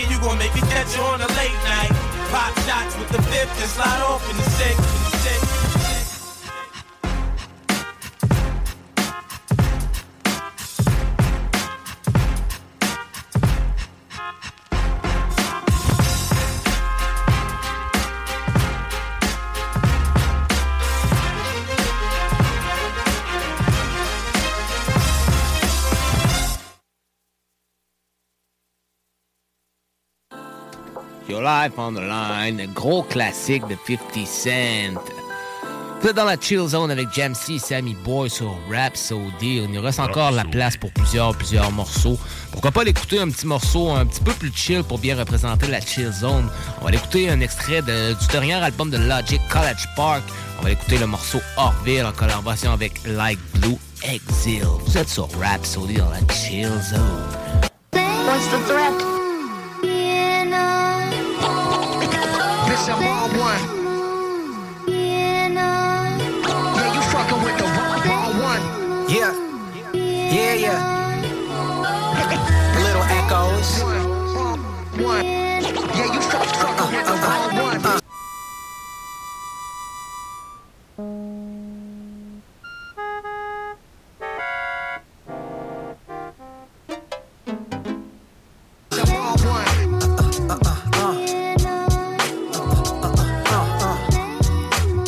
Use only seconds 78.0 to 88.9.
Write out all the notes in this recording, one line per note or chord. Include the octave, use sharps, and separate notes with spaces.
B5 D6
G#3
F6
G#4
G#4
G4 A4 C#5 D#5
C#5 F5 F#5 B5
C3 D#3 E3 A#3
D#3 F4 G4
C4
D#4 E4 D5 F5 A#5
C5 D5 E5 G#5 B5
G#3 A3 B3
G2 D#3 C4 B4 G5 B5
G#3 A3 C4 E4